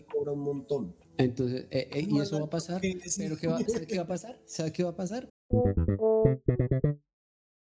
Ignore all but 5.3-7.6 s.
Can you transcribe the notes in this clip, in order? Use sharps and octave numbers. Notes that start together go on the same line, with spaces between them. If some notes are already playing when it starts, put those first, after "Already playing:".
A2 B3
G2
E2
G2
A3
C3
B2
B2
C3
D3